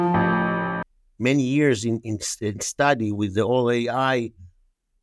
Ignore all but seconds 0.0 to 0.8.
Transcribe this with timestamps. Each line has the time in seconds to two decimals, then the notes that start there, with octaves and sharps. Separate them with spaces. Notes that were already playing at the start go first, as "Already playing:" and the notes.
Already playing: F3
0.14 A1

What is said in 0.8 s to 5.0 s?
many years in, in, in study with the whole AI,